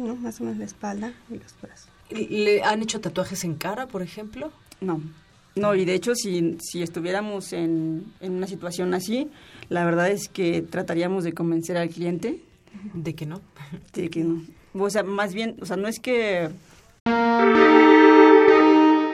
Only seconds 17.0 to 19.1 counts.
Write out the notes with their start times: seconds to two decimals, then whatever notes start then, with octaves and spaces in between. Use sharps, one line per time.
17.06 A#3
17.39 G4 A4
17.55 D#4
18.48 D#4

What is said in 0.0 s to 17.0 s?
¿no? Más o menos la espalda y los brazos. ¿Le han hecho tatuajes en cara, por ejemplo? No. No, y de hecho, si, si estuviéramos en, en una situación así, la verdad es que trataríamos de convencer al cliente. ¿De que no? De que no. O sea, más bien, o sea, no es que